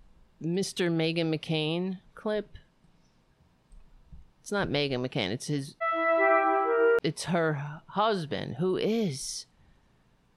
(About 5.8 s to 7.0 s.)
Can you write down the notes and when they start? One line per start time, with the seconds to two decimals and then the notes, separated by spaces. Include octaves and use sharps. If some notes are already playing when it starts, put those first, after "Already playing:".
Already playing: E5
5.91 E4
6.16 G4
6.40 E4
6.65 A#4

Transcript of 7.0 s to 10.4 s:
It's her husband who is